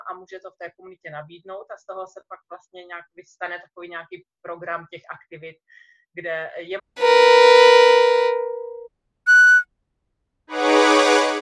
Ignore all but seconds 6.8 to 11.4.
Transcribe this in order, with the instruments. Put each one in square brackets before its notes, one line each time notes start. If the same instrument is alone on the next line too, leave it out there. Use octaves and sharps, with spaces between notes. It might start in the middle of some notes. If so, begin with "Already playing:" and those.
[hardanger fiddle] A#4 B4
[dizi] F#6
[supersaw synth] D#4 G#4 B4 C#5 F#5 D6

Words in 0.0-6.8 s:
a může to v té komunitě nabídnout a z toho se pak vlastně nějak vystane takový nějaký program těch aktivit, kde je